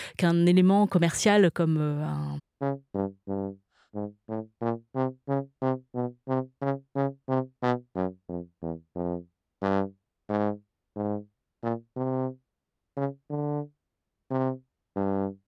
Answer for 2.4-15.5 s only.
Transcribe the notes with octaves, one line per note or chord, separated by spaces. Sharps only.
C#3
G2
G2
G#2
A2
A#2
C3
C#3
C3
B2
C3
C#3
C#3
C3
B2
F#2
F2
E2
F2
G2
G#2
G#2
A#2
C3
C#3
D3
C3
G2